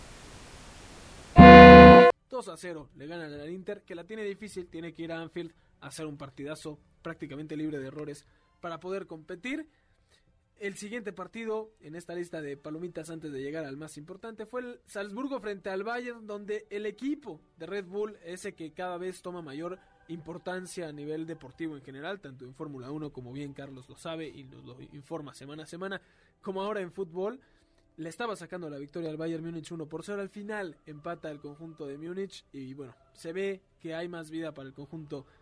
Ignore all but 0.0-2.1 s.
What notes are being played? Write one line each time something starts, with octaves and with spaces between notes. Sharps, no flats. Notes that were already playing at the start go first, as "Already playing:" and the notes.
D#2 F#3 B3 F4 B4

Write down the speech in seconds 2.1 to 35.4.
2 a 0, le ganan al Inter, que la tiene difícil, tiene que ir a Anfield a hacer un partidazo prácticamente libre de errores para poder competir. El siguiente partido en esta lista de palomitas antes de llegar al más importante fue el Salzburgo frente al Bayern, donde el equipo de Red Bull, ese que cada vez toma mayor importancia a nivel deportivo en general, tanto en Fórmula 1 como bien Carlos lo sabe y nos lo informa semana a semana, como ahora en fútbol, le estaba sacando la victoria al Bayern Múnich 1 por 0. Al final empata el conjunto de Múnich y bueno, se ve que hay más vida para el conjunto